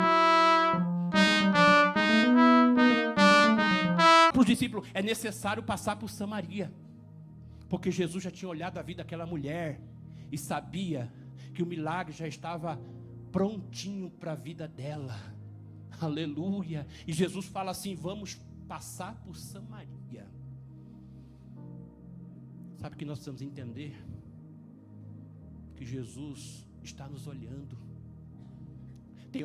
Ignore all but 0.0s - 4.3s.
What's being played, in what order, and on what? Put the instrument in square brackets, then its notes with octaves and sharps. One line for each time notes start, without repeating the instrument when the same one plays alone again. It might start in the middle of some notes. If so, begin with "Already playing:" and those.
Already playing: [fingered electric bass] F#3 [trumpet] E4
[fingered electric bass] F3
[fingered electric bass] G3 [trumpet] D#4
[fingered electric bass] G#3
G3
[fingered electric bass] F3 [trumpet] D4
[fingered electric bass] F#3
[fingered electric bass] G#3 [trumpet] D#4
[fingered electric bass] A3
B3
[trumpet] E4
[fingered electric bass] B3 [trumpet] D#4
[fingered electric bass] A#3
[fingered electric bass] G3 [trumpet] D4
[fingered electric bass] G#3
A3
[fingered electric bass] G#3 [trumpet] D#4
[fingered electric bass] F#3
F3
[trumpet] E4